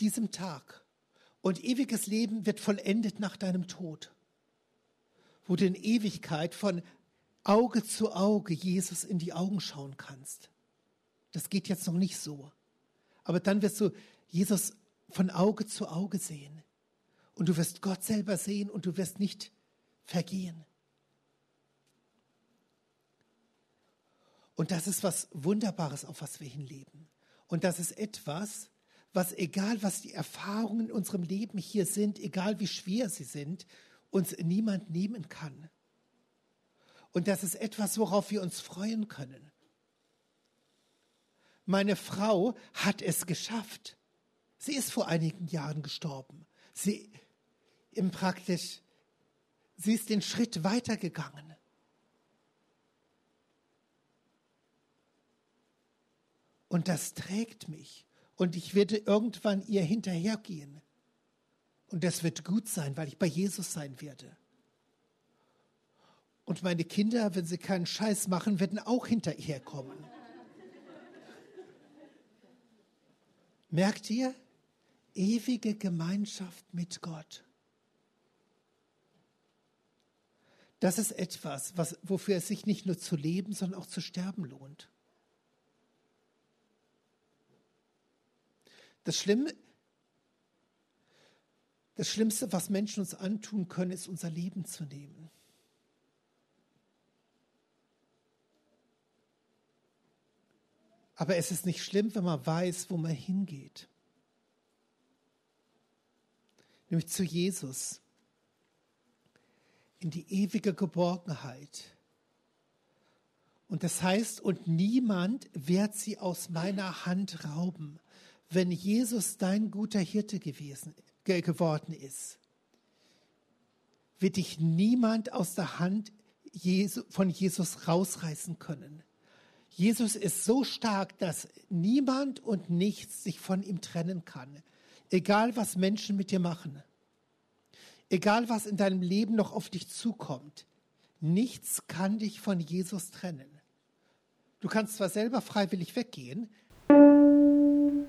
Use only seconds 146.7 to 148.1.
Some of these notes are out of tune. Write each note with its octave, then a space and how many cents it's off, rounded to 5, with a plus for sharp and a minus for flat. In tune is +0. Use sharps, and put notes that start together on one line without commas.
D4 -30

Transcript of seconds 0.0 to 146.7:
diesem Tag. Und ewiges Leben wird vollendet nach deinem Tod. Wo du in Ewigkeit von Auge zu Auge Jesus in die Augen schauen kannst. Das geht jetzt noch nicht so. Aber dann wirst du Jesus von Auge zu Auge sehen. Und du wirst Gott selber sehen und du wirst nicht vergehen. Und das ist was Wunderbares, auf was wir hinleben. Und das ist etwas, was egal was die Erfahrungen in unserem Leben hier sind, egal wie schwer sie sind, uns niemand nehmen kann. Und das ist etwas, worauf wir uns freuen können. Meine Frau hat es geschafft. Sie ist vor einigen Jahren gestorben. Sie im praktisch, sie ist den Schritt weitergegangen. Und das trägt mich. Und ich werde irgendwann ihr hinterhergehen. Und das wird gut sein, weil ich bei Jesus sein werde. Und meine Kinder, wenn sie keinen Scheiß machen, werden auch hinterher kommen. Merkt ihr? Ewige Gemeinschaft mit Gott. Das ist etwas, was, wofür es sich nicht nur zu leben, sondern auch zu sterben lohnt. Das Schlimme, das Schlimmste, was Menschen uns antun können, ist unser Leben zu nehmen. Aber es ist nicht schlimm, wenn man weiß, wo man hingeht. Nämlich zu Jesus. In die ewige Geborgenheit. Und das heißt, und niemand wird sie aus meiner Hand rauben wenn Jesus dein guter Hirte gewesen, geworden ist, wird dich niemand aus der Hand Jesu, von Jesus rausreißen können. Jesus ist so stark, dass niemand und nichts sich von ihm trennen kann. Egal was Menschen mit dir machen. Egal was in deinem Leben noch auf dich zukommt. Nichts kann dich von Jesus trennen. Du kannst zwar selber freiwillig weggehen,